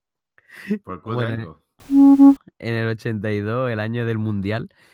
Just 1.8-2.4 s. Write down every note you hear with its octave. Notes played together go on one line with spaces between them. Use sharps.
C#4
C#4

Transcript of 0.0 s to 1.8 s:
Por Bueno, tengo.